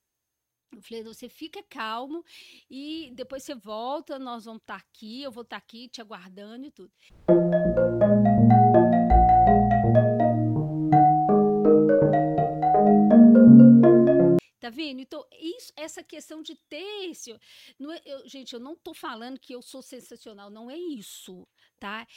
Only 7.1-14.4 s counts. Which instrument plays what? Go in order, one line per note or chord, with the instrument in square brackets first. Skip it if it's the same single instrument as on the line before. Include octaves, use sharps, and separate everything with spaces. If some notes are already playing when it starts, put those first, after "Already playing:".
[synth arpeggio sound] F3 [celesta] D#5
[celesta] D#5
[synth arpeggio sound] A#1
[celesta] C5
[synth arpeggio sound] G#3 [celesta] D#5
[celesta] F5
[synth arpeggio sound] A#2
[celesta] F#5
[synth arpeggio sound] F3 [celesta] D#5
[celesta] F5
[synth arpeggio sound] A#1 [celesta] F#5
[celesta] F#5
[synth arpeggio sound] G#3 [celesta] F5
[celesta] F5
[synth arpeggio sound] A#2
[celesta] D#5
[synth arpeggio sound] D#4 [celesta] F5
[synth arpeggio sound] D#3
[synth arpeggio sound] D#3 [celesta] F#5
[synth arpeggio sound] G#3 [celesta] G#4
[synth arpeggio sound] D#4 [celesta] A#4
[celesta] C#5
[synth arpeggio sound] D#3
[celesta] F5
[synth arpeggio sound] D#3 [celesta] F5
[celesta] F#5
[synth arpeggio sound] G#3
[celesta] F5
[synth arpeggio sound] A#3 [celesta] D#5
[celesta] C5
[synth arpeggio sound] C#3
[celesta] C5
[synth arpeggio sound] F4 [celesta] D#5
[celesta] D#5
[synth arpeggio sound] F3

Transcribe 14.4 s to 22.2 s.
Tá vendo? Então, isso, essa questão de ter esse. Não é, eu, gente, eu não estou falando que eu sou sensacional, não é isso, tá?